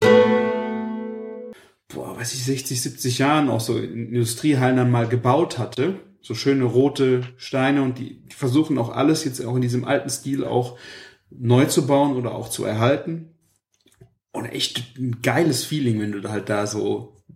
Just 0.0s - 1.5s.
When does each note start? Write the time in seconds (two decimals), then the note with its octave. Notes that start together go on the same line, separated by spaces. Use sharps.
0.02 A3 B3 F#4